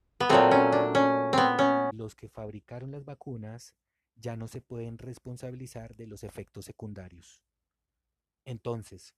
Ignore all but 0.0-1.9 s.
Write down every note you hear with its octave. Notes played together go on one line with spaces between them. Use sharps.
B3
A#2 F#3 A3 C4
C#4
D4
C#4
B3 C4
C#4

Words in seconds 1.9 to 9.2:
los que fabricaron las vacunas ya no se pueden responsabilizar de los efectos secundarios. Entonces,